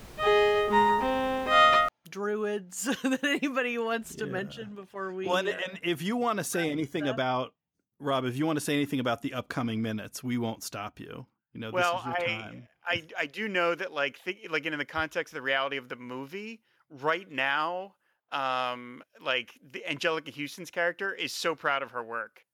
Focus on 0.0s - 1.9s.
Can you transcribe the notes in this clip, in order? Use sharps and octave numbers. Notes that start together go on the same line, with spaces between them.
G#4 D#5
G#3 A#5
C4
D#5 F5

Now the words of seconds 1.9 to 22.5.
druids that anybody wants to yeah. mention before we. Well, and, uh, and if you want to say anything about Rob, if you want to say anything about the upcoming minutes, we won't stop you. You know, well, I, I, I do know that like think, like in the context of the reality of the movie right now, um, like the Anjelica Huston's character is so proud of her work.